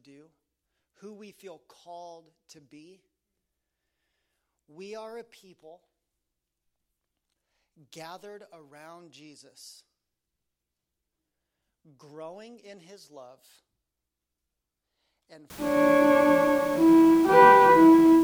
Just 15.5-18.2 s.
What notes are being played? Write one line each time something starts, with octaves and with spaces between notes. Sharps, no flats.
D4 C#5
E4
G4 B4
E4